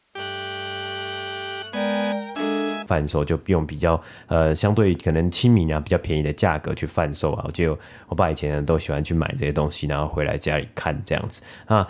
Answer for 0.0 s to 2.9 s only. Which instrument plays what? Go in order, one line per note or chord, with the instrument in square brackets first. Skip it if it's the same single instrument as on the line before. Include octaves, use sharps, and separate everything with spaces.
[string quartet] G2 A3 F#6 [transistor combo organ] G4
[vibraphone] G#3 D5 [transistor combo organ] B3 G#5 [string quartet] A#4 G5
[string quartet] G#3 A#3 F#4 [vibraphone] D4 A4 [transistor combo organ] E5 G#5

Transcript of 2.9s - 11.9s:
贩售就用比较呃相对可能亲民啊比较便宜的价格去贩售啊，我记得我爸以前呢都喜欢去买这些东西，然后回来家里看这样子啊。